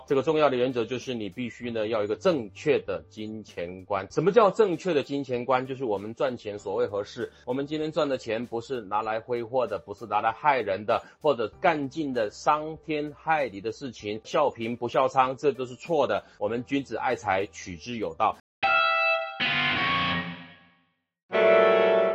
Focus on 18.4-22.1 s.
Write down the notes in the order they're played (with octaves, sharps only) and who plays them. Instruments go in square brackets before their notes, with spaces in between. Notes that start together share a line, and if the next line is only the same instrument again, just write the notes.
[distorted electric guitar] E5 [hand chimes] G5 F6
[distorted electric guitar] B3 F4
F2 C#5
[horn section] A#2 F#3 G3 A3 A4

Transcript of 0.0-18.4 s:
这个重要的原则就是你必须呢要一个正确的金钱观。什么叫正确的金钱观？就是我们赚钱所谓何事？我们今天赚的钱不是拿来挥霍的，不是拿来害人的，或者干尽的伤天害理的事情，笑贫不笑娼，这都是错的。我们君子爱财，取之有道。